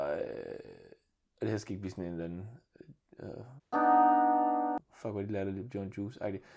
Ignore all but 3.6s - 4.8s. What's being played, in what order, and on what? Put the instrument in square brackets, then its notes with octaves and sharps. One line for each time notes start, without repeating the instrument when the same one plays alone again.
[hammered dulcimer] B3 D4 D#4